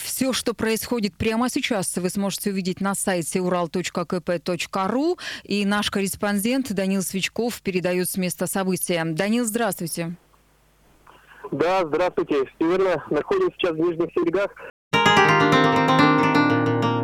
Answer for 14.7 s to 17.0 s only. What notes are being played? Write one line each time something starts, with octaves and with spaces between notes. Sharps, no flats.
G#3 A#4
G#3 G#4
G4
D#3 F4
A#3 D4
D#3 C4
A#3
D#3 C4
D#3 C4
A#3 D4
D#3 D4
A#2 D4
A#2
A#2
A#3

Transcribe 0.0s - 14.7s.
Все, что происходит прямо сейчас, вы сможете увидеть на сайте ural.kp.ru. И наш корреспондент Данил Свечков передает с места события. Данил, здравствуйте. Да, здравствуйте. Северно находимся сейчас в Нижних Серегах.